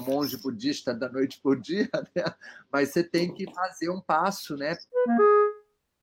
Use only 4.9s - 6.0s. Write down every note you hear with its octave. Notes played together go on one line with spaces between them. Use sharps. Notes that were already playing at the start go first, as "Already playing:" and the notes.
B4
A#3
G#4